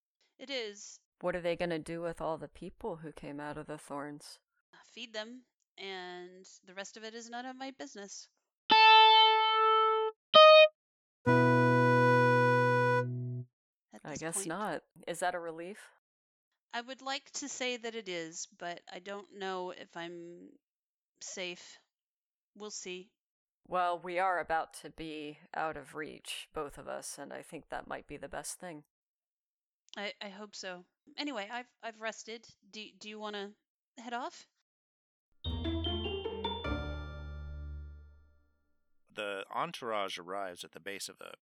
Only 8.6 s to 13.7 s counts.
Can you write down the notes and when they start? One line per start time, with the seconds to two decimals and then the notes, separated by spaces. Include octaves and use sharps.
8.71 A4
10.35 D#5
11.27 B2 E4 B4